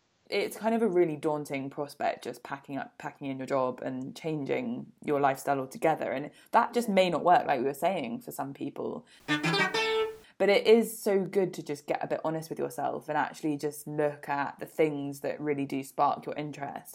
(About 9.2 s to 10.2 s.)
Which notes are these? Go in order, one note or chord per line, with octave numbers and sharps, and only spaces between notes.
D3 D4
E3 E4
G4
F#3 F#4
A3 A4